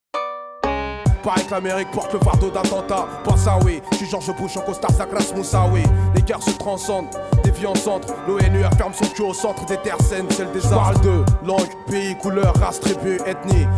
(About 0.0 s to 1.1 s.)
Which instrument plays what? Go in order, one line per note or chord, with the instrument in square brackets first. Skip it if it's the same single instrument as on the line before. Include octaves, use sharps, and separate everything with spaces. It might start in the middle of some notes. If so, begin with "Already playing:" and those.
[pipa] B3 D5 C#6
[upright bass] C2 [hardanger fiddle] G#3 [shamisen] C#4